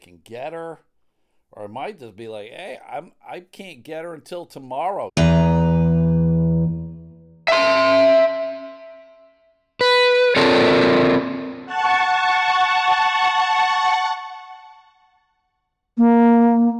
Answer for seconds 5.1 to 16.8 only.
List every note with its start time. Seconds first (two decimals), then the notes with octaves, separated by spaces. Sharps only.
5.17 E2 B4 A#5
7.48 E5 C6
9.81 B4
10.36 C4 F4 A4 A#4 C#5 D5
11.66 F#5 A5 C#6
15.98 A#3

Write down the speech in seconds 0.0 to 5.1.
can get her. Or I might just be like, hey, I'm I can't get her until tomorrow.